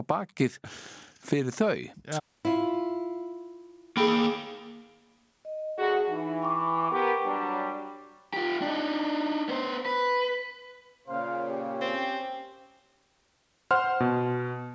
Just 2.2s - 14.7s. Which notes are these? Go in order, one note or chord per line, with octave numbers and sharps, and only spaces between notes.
E4 F4
A#3 G#4 G5 B5
D#5
D2 F#4 G#4
E3 D#4
G5 C#6 D6
B3 G4 A#4
F#3 G3 D4
F4 G4
D4 D#4
B3 C5
B4
A#2 C#3 C5 F5
C#4 G4
C4
C5 F#5 C6 F6
B2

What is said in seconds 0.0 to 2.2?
á bakið fyrir þau Já.